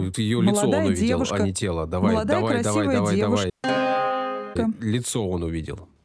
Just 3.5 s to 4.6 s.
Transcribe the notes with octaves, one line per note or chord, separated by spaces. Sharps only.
G#3 C4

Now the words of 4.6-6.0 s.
давай. Лицо он увидел